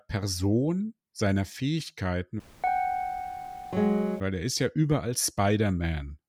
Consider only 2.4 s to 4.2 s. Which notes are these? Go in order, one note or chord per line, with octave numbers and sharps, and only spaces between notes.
F#5 G5
F#3 G#3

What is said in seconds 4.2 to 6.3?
weil er ist ja überall Spider-Man.